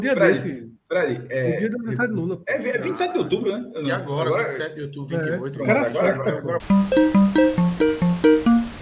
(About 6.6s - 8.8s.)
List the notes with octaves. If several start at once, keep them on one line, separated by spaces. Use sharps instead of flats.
G3
D#4 C5
G3
D#4 C5
F3
D#4 A#4
F3
D#4 A#4
A#3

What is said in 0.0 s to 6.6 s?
um dia Fred, desse. Fred, O é, dia do aniversário de Lula. é, é 27 de outubro, né? E não- agora, 27 de outubro, É, 28, o cara agora, acerta, agora, agora